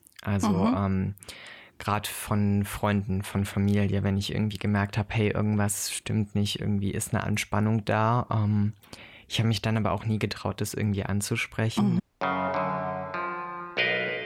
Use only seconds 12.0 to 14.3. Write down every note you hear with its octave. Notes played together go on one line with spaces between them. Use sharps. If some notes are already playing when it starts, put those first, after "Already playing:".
F#2 C#3
F#2 D3
F3
B1 F#4 A#4 B4 D#5 F5